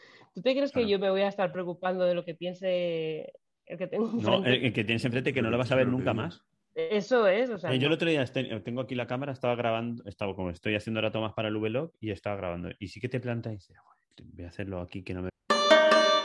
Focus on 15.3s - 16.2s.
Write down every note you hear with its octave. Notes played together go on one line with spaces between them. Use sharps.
D5
D#4
D5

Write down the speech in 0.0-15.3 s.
¿Tú te crees que yo me voy a estar preocupando de lo que piense el que tengo No, enfrente? el, el que tienes enfrente que no lo vas a ver nunca más. Eso es, o sea, Eh, yo el no. otro día este- tengo aquí la cámara, estaba grabando, estaba como estoy haciendo ahora tomas para el vlog y estaba grabando. Y sí que te plantas y dices, "Joder, voy a hacerlo aquí que no me